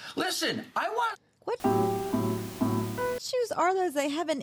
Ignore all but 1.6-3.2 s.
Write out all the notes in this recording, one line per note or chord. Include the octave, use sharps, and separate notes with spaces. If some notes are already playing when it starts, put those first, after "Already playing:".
A2 F#3 G4
A2 F#3
A2 F#3
B4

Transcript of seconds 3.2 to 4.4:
shoes are those? They have an